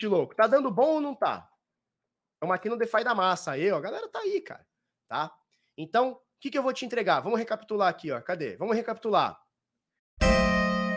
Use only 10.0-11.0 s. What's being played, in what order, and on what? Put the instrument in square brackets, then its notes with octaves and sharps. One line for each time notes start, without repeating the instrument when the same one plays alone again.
[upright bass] F#3 A3 [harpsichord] C5 E5 G5 [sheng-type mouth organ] D#5